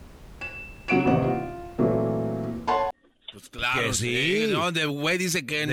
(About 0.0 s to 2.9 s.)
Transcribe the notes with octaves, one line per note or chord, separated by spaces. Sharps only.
E7
C#3 F#3 F#5 D7 E7
A1 D#2 C3 C5 F#5
F4
A#2 E3 F#3 A3 A#3 C4
C#5 F#5 A5 C6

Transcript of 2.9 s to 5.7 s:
Pues claro, que sí. No, de güey dice que no.